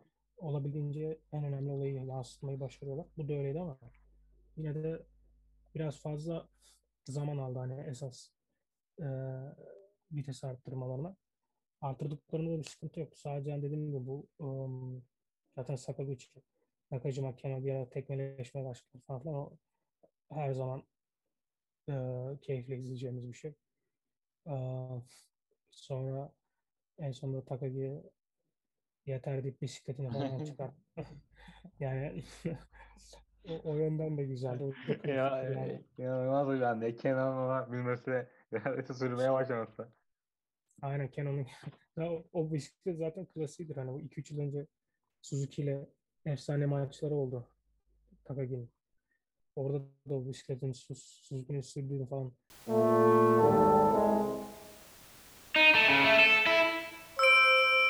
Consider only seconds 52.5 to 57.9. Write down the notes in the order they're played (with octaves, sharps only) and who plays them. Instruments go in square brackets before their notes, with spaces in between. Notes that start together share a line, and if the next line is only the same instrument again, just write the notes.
[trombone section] A#2 A3
G#1 D#2 G3 A4
C2 C3 G#3
[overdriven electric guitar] D#4
A3
C#3
A3
A4
E4
[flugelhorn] C5 [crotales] E6 D7